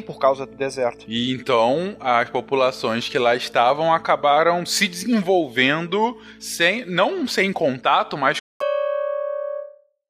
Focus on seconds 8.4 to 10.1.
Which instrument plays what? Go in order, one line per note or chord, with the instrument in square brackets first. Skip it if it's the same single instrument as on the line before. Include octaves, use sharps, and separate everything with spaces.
[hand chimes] C#5 D5 C#6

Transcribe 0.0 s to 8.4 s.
por causa do deserto. E então as populações que lá estavam acabaram se desenvolvendo sem, não sem contato, mas